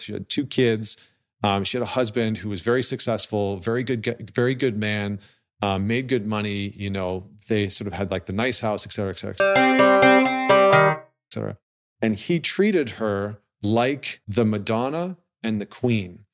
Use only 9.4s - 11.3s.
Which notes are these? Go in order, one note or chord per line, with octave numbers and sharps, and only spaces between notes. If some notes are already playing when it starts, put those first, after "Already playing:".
Already playing: G3
C4
G3
C4
C4
G3
D#3